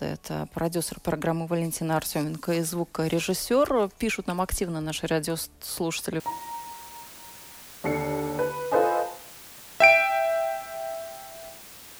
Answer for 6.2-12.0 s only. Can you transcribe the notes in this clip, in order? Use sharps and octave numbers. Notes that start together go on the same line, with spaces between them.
A#5
D#2 D3 C7 C#7
B4
F4 A4 B4 C5 D#5 G#5
E5 G5 D7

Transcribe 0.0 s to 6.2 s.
Это продюсер программы Валентина Артеменко и звукорежиссер. Пишут нам активно наши радиослушатели